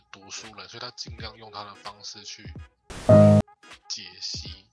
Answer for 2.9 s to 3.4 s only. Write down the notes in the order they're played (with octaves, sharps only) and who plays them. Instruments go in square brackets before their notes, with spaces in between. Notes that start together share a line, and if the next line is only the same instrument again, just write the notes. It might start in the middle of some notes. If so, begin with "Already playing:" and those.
[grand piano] G#2 D#3 G#3 D#5